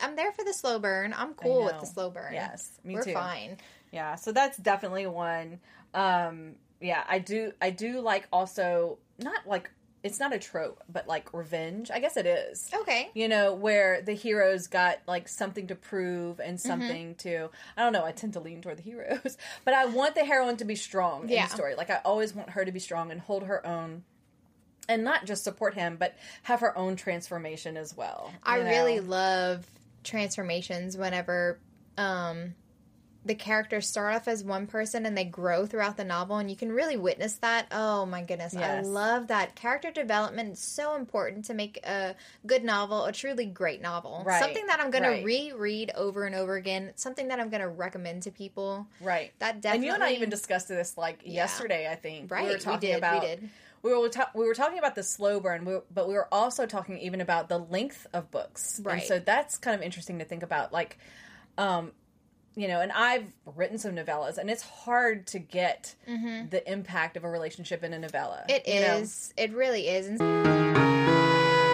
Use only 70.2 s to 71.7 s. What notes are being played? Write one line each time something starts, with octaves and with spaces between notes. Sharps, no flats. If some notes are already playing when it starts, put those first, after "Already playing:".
Already playing: E3 G#4
D#3
C#3 A#4
E3 B4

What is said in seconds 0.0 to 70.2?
I'm there for the slow burn. I'm cool with the slow burn. Yes, me We're too. fine. Yeah, so that's definitely one. Um, yeah, I do. I do like also not like it's not a trope, but like revenge. I guess it is. Okay. You know, where the heroes got like something to prove and Mm-hmm. something to. I don't know. I tend to lean toward the heroes, but I want the heroine to be strong in Yeah. the story. Like I always want her to be strong and hold her own. And not just support him, but have her own transformation as well. I know? really love transformations whenever um the characters start off as one person and they grow throughout the novel and you can really witness that. Oh my goodness. I love that. Character development is so important to make a good novel, a truly great novel. Right, Something that I'm going right. to reread over and over again, something that I'm going to recommend to people. Right. That definitely And you and I even discussed this like yesterday. I think Right, We we were talking did, we about. did. We were ta- we were talking about the slow burn, we were- but we were also talking even about the length of books. And Right. so that's kind of interesting to think about. Like, um, you know, and I've written some novellas, and it's hard to get the impact of a relationship in a novella. Mm-hmm. It know? It really is. And